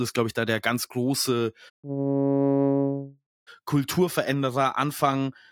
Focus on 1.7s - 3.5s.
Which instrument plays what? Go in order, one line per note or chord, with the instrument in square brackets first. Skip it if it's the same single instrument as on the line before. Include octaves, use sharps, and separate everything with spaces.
[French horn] C#3